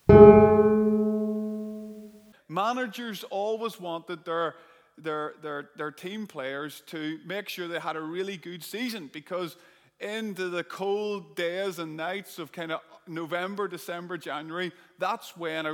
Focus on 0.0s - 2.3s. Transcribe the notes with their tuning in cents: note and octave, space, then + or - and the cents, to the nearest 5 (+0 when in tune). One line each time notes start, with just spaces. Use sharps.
A3 -45 G#4 +0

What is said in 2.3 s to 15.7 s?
Managers always wanted their their, their, their team players to make sure they had a really good season because into the cold days and nights of kind of November, December, January, that's when a